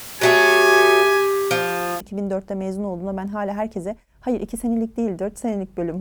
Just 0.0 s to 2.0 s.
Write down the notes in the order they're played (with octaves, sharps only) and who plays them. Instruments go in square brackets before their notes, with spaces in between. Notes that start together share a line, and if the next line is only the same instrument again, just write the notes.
[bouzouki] F#3 A3 G#4 [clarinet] G4 [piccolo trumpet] G#5
[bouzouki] F3